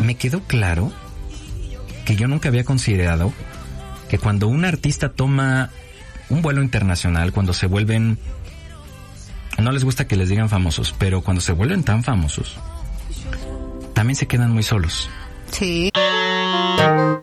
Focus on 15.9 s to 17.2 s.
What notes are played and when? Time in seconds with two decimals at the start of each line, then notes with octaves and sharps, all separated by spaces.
15.96 F#3 D5
16.13 A4
16.53 F4
16.78 D#3 A#4 D#5
16.97 C5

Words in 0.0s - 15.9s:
Me quedó claro que yo nunca había considerado que cuando un artista toma un vuelo internacional, cuando se vuelven no les gusta que les digan famosos, pero cuando se vuelven tan famosos, también se quedan muy solos. Sí.